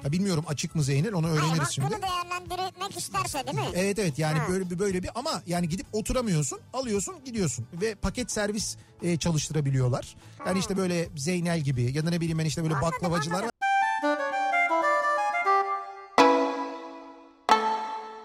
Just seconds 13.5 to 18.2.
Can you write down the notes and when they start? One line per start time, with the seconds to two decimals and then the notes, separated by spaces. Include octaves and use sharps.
13.62 G5
13.82 A5
14.03 D4
14.19 C#5
14.32 G5
14.52 F5
14.70 E4
14.82 D5
15.03 D5
15.18 G#5
15.33 F5
15.46 G4
16.18 C#4 E4 B4
17.49 A3 A4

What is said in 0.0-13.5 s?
Ha, bilmiyorum açık mı Zeynel onu Hayır öğreniriz hakkını şimdi. değerlendirmek isterse değil mi? Evet evet yani Ha. böyle bir böyle bir ama yani gidip oturamıyorsun alıyorsun gidiyorsun ve paket servis e, çalıştırabiliyorlar. Yani işte böyle Zeynel gibi ya da ne bileyim ben işte böyle Anladım, baklavacılar anladım.